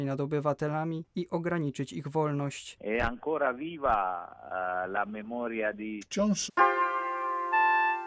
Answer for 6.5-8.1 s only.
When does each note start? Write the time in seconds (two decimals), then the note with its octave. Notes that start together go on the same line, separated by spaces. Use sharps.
6.57 F4 G4 C5
7.52 A5